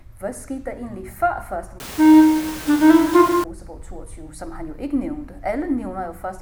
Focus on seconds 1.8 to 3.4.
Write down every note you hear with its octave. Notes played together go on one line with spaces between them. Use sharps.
D#4
D4
D#4
E4
F4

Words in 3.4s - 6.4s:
Mosebog 22, som han jo ikke nævnte? Alle nævner jo 1.